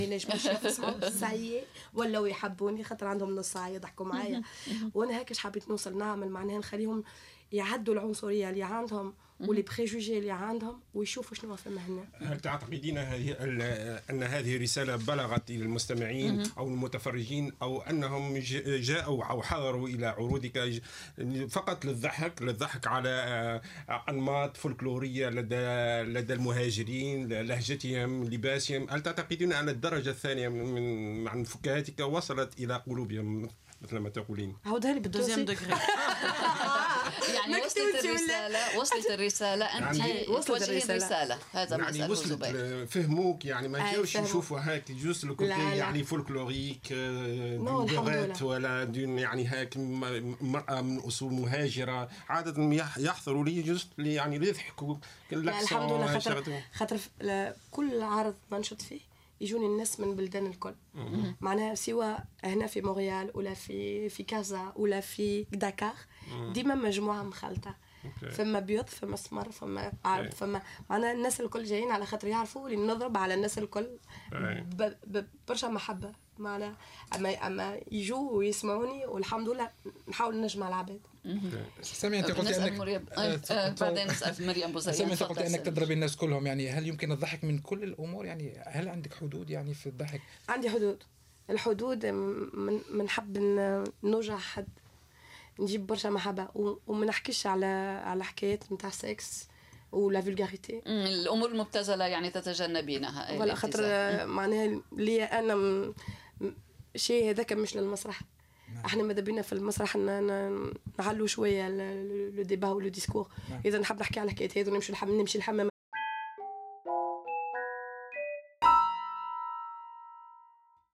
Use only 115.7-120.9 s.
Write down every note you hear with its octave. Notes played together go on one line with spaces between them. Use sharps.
A5 G6 G#6 B6 D#7 G7
G#4 G5
F4 C5 E5 F5 G#5 B5
B4 G#5 E7
B4 F#5 B5 F#6 G#6 A#6
D5 B6 D#7
A#5 B5 E6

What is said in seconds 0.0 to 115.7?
ينجموش يفصحوا سايي ولاو يحبوني خاطر عندهم نص ساعة يضحكوا معايا. وأنا هكاك حبيت نوصل نعمل معناها نخليهم يعدوا العنصرية اللي عندهم وال les préjugés اللي عندهم ويشوفوا شنو فما هنا. هل تعتقدين هذه أن هذه رسالة بلغت إلى المستمعين أو المتفرجين أو أنهم جاءوا أو حضروا إلى عروضك؟ فقط للضحك للضحك على أنماط فولكلورية لدى لدى المهاجرين لهجتهم لباسهم. هل تعتقدين أن الدرجة الثانية من عن فكاهتك وصلت إلى قلوبهم؟ مثل ما تقولين عاودها لي بال deuxième degré يعني وصلت الرسالة وصلت الرسالة. أنت يعني وصلت الرسالة. الرسالة. هذا ما يعني وصلت فهموك يعني ما جاوش يشوفوا هاك juste le côté يعني folklorique دون ولا دون يعني هاك مرأة من أصول مهاجرة. عادة يحضروا لي juste يعني يضحكوا الحمد لله. خاطر خاطر كل عرض بنشط فيه يجوني الناس من بلدان الكل. معناها سواء هنا في مونريال ولا في في كازا ولا في دكار ديما مجموعة مخلطه فما بيض فما سمر فما عرب فما معناها الناس الكل جايين على خاطر يعرفوا اللي نضرب على الناس الكل برشا محبة. معناها اما أما يجوا ويسمعوني والحمد لله نحاول نجمع العباد. سامي أنت قلت انك آه، آه، بعدين نسأل مريم بوزيان. سامي أنت قلت أنك تضربي الناس كلهم يعني هل يمكن الضحك من كل الأمور؟ يعني هل عندك حدود يعني في الضحك؟ عندي حدود. الحدود من منحب نوجع حد نجيب برشا محبة وما نحكيش على على حكايات نتاع sexe ولا vulgarité الأمور المبتذلة يعني تتجنبينها. ولا خاطر معناها لي أنا شيء هذاك مش للمسرح. إحنا ماذا بينا في المسرح نعلوا شوية le débat و le discours. نعم. إذا نحب نحكي على الحكايات هذو نمشي الحمام نمشي الحمام